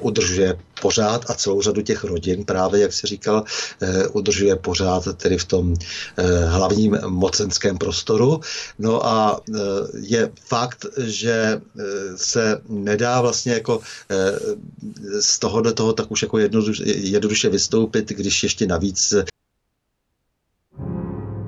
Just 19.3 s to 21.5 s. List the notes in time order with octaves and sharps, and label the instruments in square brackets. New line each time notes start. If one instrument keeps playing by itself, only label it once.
[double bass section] B1 F2 G#2 C#3 G3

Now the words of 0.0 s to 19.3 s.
udržuje pořád a celou řadu těch rodin právě, jak si říkal, eh, udržuje pořád tedy v tom eh, hlavním mocenském prostoru. No a eh, je fakt, že se nedá vlastně jako z toho do toho tak už jako jednoduše, jednoduše vystoupit, když ještě navíc